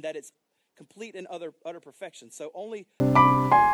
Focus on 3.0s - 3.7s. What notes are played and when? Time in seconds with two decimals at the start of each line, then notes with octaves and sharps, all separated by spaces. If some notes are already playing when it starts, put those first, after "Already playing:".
Already playing: C3 G3 D4
3.15 B5 D6
3.52 G#5 C6